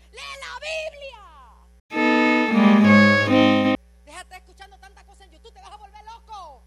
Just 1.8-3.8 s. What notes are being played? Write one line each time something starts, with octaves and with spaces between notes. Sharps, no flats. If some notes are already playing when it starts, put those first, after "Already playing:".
B3 D#4 A4
G3 G#3 A#3
G#2 C#5
C4 D#4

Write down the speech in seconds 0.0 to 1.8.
¡Lee la Biblia!